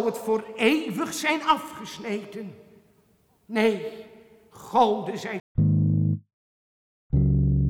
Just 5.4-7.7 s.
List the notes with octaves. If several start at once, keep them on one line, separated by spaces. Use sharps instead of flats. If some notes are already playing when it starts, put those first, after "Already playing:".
G#2 D#3 A#3
C#2 C#3 F#3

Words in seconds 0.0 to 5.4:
het voor eeuwig zijn afgesneden. Nee, Gode zij